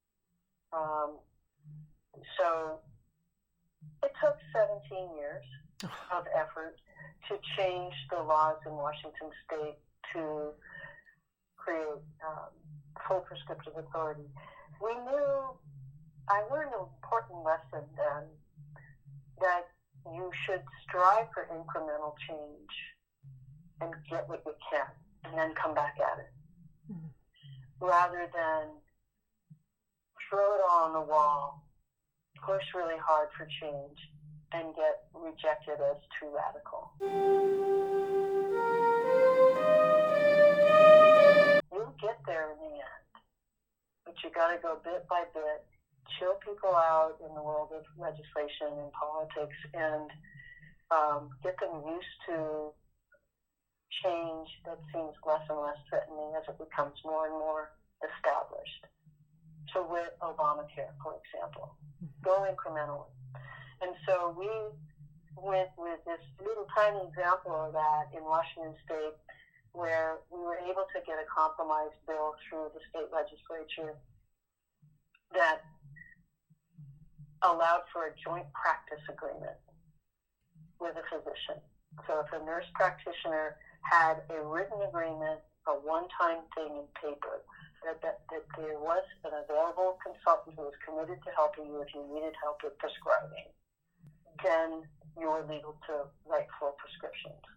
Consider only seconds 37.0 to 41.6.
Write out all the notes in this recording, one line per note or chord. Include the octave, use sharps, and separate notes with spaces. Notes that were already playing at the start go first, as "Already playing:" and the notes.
Already playing: G4
G4
A#4
C5
D#5
D5
D#5
D5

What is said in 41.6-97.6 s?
You'll get there in the end, but you got to go bit by bit, chill people out in the world of legislation and politics, and um, get them used to change that seems less and less threatening as it becomes more and more established. So with Obamacare, for example, mm-hmm. go incrementally. And so we went with this little tiny example of that in Washington State, where we were able to get a compromise bill through the state legislature that allowed for a joint practice agreement with a physician. So if a nurse practitioner had a written agreement, a one-time thing in paper, that, that, that there was an available consultant who was committed to helping you if you needed help with prescribing then you were legal to write full prescriptions.